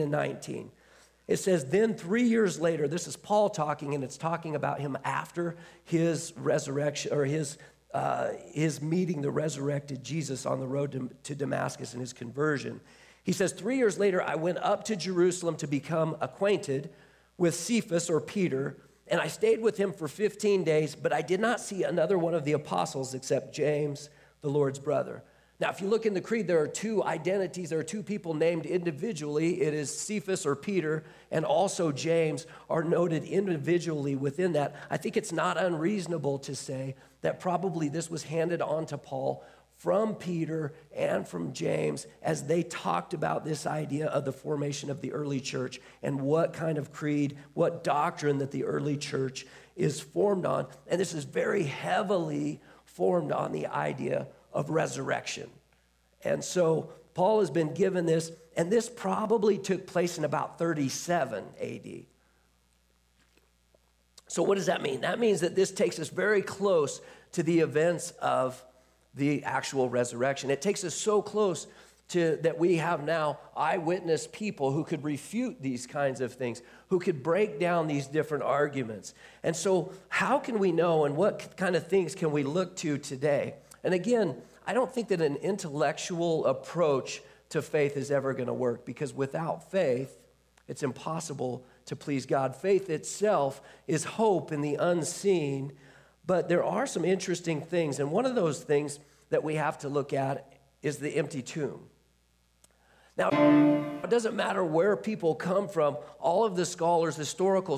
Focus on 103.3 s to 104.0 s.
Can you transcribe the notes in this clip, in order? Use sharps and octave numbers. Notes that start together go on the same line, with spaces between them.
D3 F3 A3 D4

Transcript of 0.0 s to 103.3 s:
and 19. It says, then three years later, this is Paul talking, and it's talking about him after his resurrection, or his, uh, his meeting the resurrected Jesus on the road to, to Damascus and his conversion. He says, Three years later, I went up to Jerusalem to become acquainted with Cephas or Peter, and I stayed with him for 15 days, but I did not see another one of the apostles except James, the Lord's brother. Now, if you look in the creed, there are two identities, there are two people named individually. It is Cephas or Peter, and also James are noted individually within that. I think it's not unreasonable to say that probably this was handed on to Paul from Peter and from James as they talked about this idea of the formation of the early church and what kind of creed, what doctrine that the early church is formed on. And this is very heavily formed on the idea of resurrection. And so Paul has been given this, and this probably took place in about 37 AD. So, what does that mean? That means that this takes us very close to the events of the actual resurrection. It takes us so close to that we have now eyewitness people who could refute these kinds of things, who could break down these different arguments. And so, how can we know and what kind of things can we look to today? And again, I don't think that an intellectual approach to faith is ever going to work because without faith, it's impossible to please God. Faith itself is hope in the unseen, but there are some interesting things. And one of those things that we have to look at is the empty tomb. Now,